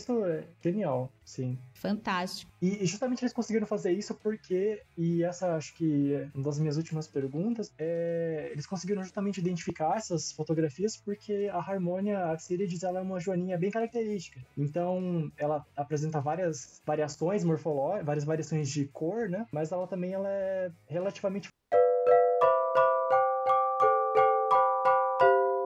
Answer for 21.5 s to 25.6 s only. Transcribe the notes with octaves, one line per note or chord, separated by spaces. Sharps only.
B4 D5 F5
B4 D5 F5
C5 E5 B5 D6
C5 E5 B5 D6
C5 G5 D6
C5 G5 D6
A4 C5 G5 D6
A4 C5 G5 D6
C5 G5 B5 D6
C5 G5 B5 D6
G4 C5 F5 B5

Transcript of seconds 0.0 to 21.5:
isso genial, sim. Fantástico. E, justamente eles conseguiram fazer isso porque, e essa acho que é uma das minhas últimas perguntas, é, eles conseguiram justamente identificar essas fotografias porque a Harmonia Axirides ela é uma joaninha bem característica. Então, ela apresenta várias variações morfológicas, várias variações de cor, né? Mas ela também ela é relativamente